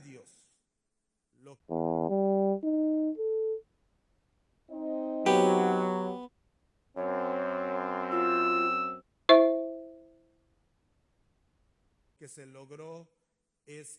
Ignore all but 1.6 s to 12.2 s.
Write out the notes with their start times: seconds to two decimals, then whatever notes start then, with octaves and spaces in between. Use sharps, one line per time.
1.70 E2
2.10 G3
2.64 D#4
3.18 A4
4.71 C4 D#4 D#5
5.26 F#3 B3 G4
6.97 F#2 C4 C#5
8.11 F4 E6
9.29 E4 C5 E5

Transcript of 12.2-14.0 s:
que se logró es